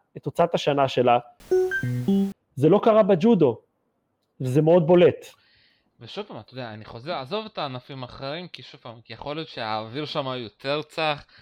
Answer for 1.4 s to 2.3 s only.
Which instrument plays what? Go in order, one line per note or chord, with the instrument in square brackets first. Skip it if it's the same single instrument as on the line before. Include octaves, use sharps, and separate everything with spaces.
[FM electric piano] F#4
G6
B2
G3